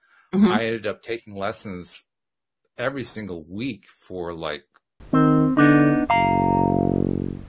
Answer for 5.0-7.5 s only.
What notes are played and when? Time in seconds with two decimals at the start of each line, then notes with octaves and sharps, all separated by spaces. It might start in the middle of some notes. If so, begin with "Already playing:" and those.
5.13 D#3 C4
5.57 D3 B3 D4 D#4
6.10 F#1 F5 A#5